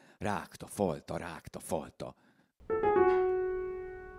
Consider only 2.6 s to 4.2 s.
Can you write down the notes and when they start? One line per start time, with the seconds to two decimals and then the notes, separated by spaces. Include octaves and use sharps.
2.70 A4
2.83 G#4
2.96 F#4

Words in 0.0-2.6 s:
Rágta, falta, rágta, falta.